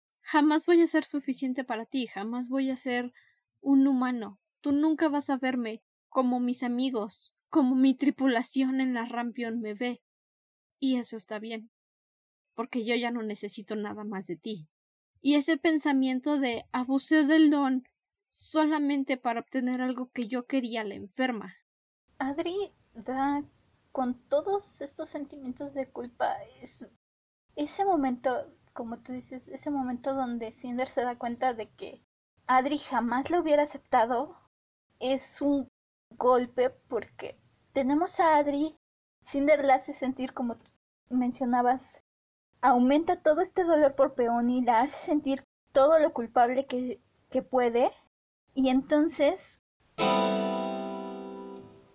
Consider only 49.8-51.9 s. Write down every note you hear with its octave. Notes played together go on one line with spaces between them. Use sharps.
G3 B3 C4 E4 A4 E5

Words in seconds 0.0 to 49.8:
jamás voy a ser suficiente para ti, jamás voy a ser un humano. Tú nunca vas a verme como mis amigos, como mi tripulación en la Rampion me ve. Y eso está bien, porque yo ya no necesito nada más de ti. Y ese pensamiento de abusé del don solamente para obtener algo que yo quería la enferma. Adri da con todos estos sentimientos de culpa es ese momento, como tú dices, ese momento donde Cinder se da cuenta de que Adri jamás lo hubiera aceptado es un golpe porque tenemos a Adri, Cinder la hace sentir como mencionabas, aumenta todo este dolor por Peony, la hace sentir todo lo culpable que, que puede y entonces,